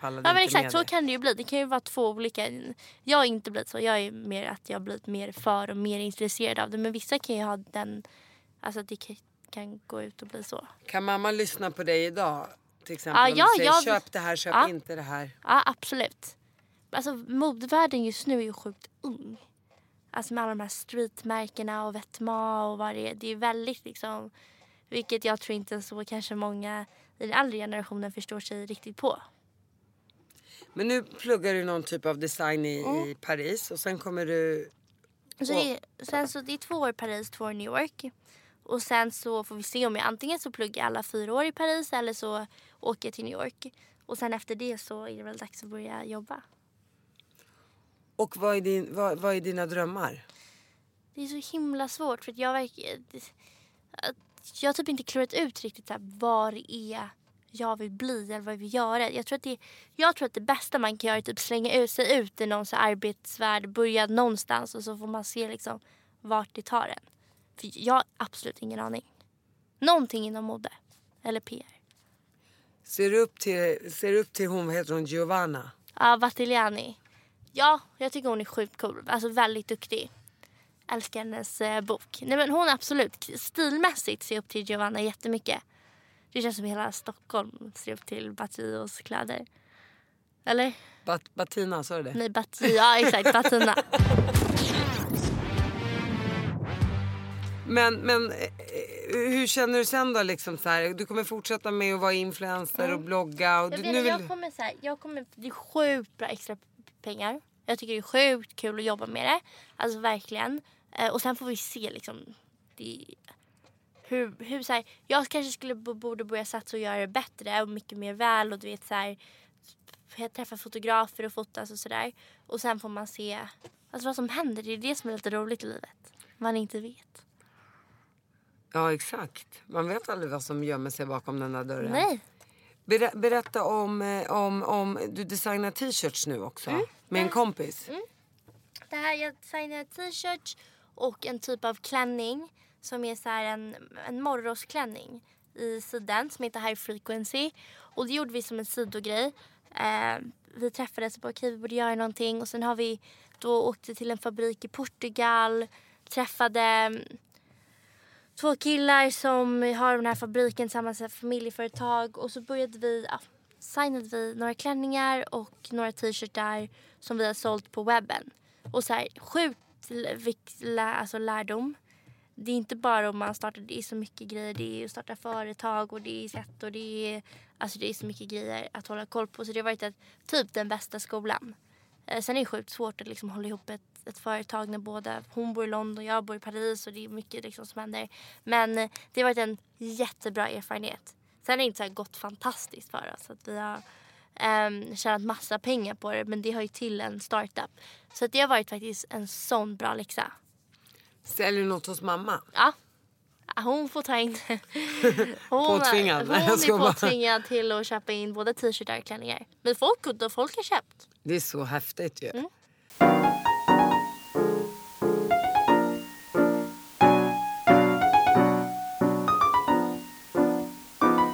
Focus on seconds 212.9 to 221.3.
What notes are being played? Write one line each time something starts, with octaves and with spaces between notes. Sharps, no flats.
D#3 F#3 B3 D4 F5
G#5
A#5
D#3 F#3 B3 D4 A#5
G#5
A#5
D3 F3 G#3
D3 F3 G#3
F5
F#5
G#5
F3 A#3 D4 A#5
F3 A#3 D4
B2 F#3 D4 G#5
B2 F#3 D4 F5
F#5
G#5
F#5
B2 F#3 D4
B2 F#3 D4
D#6
D6
B5
F3 B3 D4 A#5
F3 B3 D4
F3 B3 D#4 D6
B5